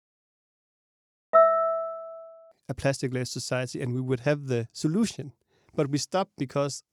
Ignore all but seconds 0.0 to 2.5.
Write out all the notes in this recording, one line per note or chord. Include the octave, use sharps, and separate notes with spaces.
E5 E6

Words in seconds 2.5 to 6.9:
a plasticless society, and we would have the solution. But we stop because